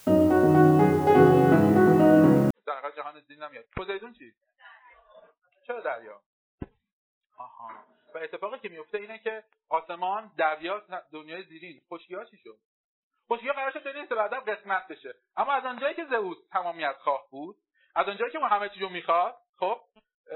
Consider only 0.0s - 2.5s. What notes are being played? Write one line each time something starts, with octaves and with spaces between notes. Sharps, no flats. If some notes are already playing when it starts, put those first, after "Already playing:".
F#2 D#4
F#4
D#3
F#4
F#2 G#4
G#4
C#3 E3 F#4
G#2 E4
F#4
E3
D#4
C#2 C#4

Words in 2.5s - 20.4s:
در حقیقت جهان زیر نمیاد. پوزیدون چی؟ چرا دریا؟ آها. و اتفاقی که میفته اینه که آسمان دریا دنیای زیرین. خشکی‌ها چی شد؟ خشکی‌ها قرار شد بین بعدا قسمت بشه. اما از آنجایی که زئوس تمامیت خواه بود از آنجایی که ما همه چیزو می‌خواد خب